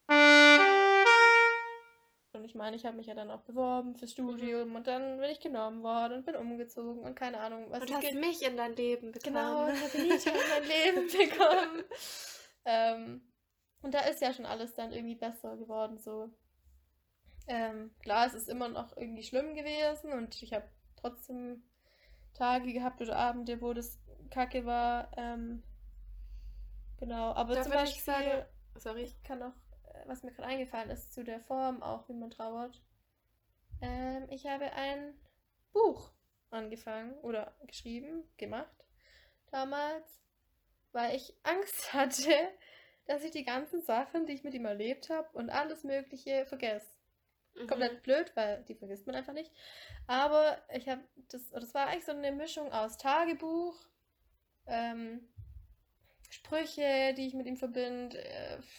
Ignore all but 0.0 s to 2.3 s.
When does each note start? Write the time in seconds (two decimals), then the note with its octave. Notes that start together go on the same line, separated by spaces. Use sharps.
0.11 D4
0.58 G4
1.05 A#4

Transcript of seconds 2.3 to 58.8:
Und ich meine, ich habe mich ja dann auch beworben fürs Studium und dann bin ich genommen worden und bin umgezogen und keine Ahnung, was Und hast gibt. mich in dein Leben Genau, bekommen. ich habe Nita in mein Leben bekommen. ähm, und da ist ja schon alles dann irgendwie besser geworden, so. Ähm, klar, es ist immer noch irgendwie schlimm gewesen und ich habe trotzdem Tage gehabt oder Abende, wo das kacke war. Ähm, genau, aber Da zum würde ich Beispiel, sagen- Sorry. ich kann auch, äh, was mir gerade eingefallen ist, zu der Form auch, wie man trauert. Ähm, ich habe ein Buch angefangen oder geschrieben, gemacht damals, weil ich Angst hatte, dass ich die ganzen Sachen, die ich mit ihm erlebt habe und alles Mögliche vergesse. Mhm. Komplett blöd, weil die vergisst man einfach nicht. Aber ich habe das, das war eigentlich so eine Mischung aus Tagebuch, ähm, Sprüche, die ich mit ihm verbinde, äh,